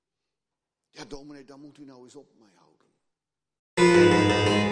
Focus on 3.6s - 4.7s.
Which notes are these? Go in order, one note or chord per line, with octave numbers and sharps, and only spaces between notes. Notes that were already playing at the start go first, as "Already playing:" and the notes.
F3 B4
G#2
G#2
G#2
G#3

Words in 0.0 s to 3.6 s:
Ja, dominee, daar moet u nou eens op mee houden.